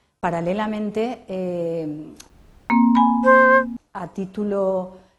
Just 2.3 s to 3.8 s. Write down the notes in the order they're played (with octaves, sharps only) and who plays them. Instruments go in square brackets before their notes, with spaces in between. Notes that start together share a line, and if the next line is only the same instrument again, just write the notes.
[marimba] A#3 C4
G#5 B5
[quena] C5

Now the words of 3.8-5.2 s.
a título